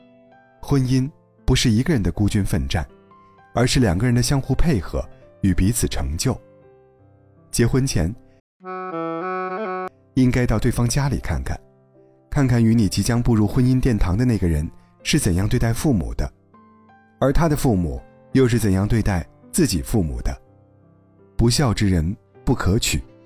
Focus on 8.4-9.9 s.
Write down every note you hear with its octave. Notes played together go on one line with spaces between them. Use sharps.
F#3
E3
F#3
F#3
A3
F#3